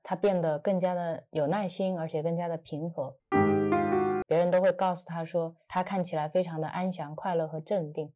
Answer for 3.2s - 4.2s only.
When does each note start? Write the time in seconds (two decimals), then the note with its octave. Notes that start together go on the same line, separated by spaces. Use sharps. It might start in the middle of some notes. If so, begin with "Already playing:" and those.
3.32 G#2 D#3 G4
3.72 F4
3.92 F#4